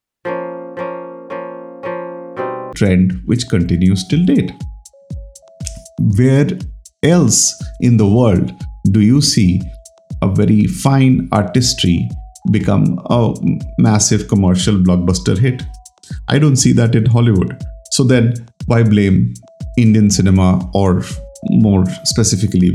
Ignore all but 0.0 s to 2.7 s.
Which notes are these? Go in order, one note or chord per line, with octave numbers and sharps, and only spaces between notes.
F3 A#3 C#4
F3 A#3 C#4
F3 A#3 C#4
F3 A#3 C#4
B2 G3 C4 D#4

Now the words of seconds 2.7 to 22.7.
trend which continues till date. Where else in the world do you see a very fine artistry become a massive commercial blockbuster hit? I don't see that in Hollywood. So then, why blame Indian cinema or more specifically